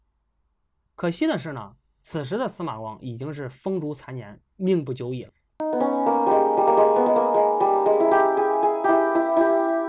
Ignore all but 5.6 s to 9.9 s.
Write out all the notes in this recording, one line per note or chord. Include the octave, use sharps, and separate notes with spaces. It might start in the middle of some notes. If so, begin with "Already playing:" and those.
Already playing: D#4
B3
C#4
A#3
G3 G#3
G3
A#3
G#3
B3
G#3
A#3
G#3
G3
G#3
E4
G4
G#4
G#4
E4 G4
E4
E4 G4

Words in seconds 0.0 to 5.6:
可惜的是呢，此时的司马光已经是风烛残年，命不久矣了。